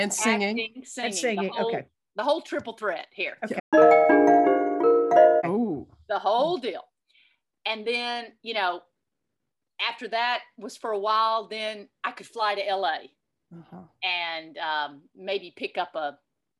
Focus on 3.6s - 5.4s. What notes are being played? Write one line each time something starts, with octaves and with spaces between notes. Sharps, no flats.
D#4 A#4 D#5 F5
G5
D4 F4 G#4
F5
D#4 G4 C5
F4 A#4
F5
F4 C5 D#5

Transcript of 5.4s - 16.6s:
Oh, the whole deal. And then you know, after that was for a while. Then I could fly to LA. uh-huh. and um, maybe pick up a